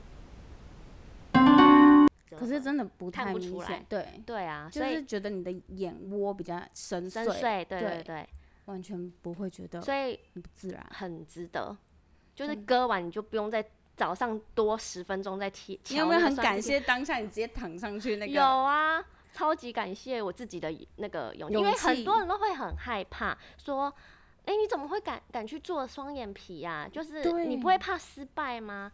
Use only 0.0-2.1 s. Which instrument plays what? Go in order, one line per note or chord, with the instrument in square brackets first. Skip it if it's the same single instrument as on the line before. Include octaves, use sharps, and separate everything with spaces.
[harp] C4
D4
F#4